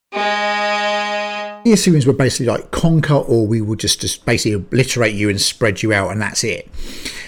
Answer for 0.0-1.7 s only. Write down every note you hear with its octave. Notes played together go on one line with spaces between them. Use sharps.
G#3 D#5